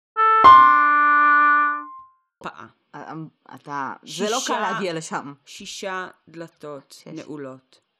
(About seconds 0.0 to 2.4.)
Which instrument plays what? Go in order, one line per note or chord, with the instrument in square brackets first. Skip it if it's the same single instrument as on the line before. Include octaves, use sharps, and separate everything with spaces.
[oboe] A4
[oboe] D4 [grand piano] C6